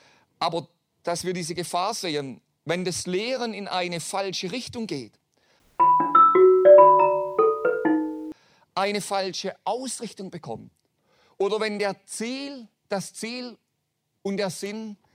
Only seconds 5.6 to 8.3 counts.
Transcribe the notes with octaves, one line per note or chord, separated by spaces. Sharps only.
B5
D4
E6
F#4
D5
B5
A#5
A4
B4
D#4